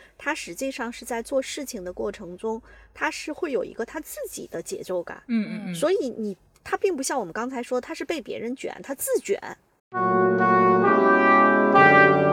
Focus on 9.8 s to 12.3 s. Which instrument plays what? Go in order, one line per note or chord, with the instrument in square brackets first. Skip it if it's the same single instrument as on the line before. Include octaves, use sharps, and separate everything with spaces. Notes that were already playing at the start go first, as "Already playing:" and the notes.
[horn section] A#2 F#3 A3 F#4
F#4
B2 G#3 C#4 E4 G4
F#2 D3 G3 G4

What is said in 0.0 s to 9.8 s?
她实际上是在做事情的过程中，她是会有一个她自己的节奏感。嗯嗯所以你她并不像我们刚才说，她是被别人卷，她自卷，